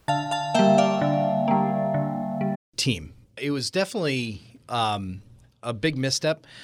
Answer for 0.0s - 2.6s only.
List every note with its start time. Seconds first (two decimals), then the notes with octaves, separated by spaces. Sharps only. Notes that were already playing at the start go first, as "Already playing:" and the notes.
0.08 D3 F5 A5
0.31 F5 A5
0.54 G3 A#3 E5 G5
0.78 D5 F5
1.01 D3
1.48 G3 A#3
1.94 D3
2.41 G3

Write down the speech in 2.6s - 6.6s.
team. It was definitely um, a big misstep.